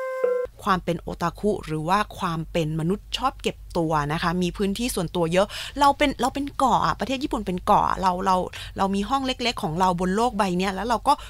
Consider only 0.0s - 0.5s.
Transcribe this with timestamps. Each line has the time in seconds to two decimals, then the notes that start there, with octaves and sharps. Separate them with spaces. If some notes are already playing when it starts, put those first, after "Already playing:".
Already playing: C5
0.24 B4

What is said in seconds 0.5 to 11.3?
ความเป็นโอตาคุหรือว่าความเป็นมนุษย์ชอบเก็บตัวนะคะ มีพื้นที่ส่วนตัวเยอะเราเป็นเราเป็นเกาะประเทศญี่ปุ่นเป็นเกาะเราเราเรามีห้องเล็ก ๆ ของเราบนโลกใบนี้แล้วเราก็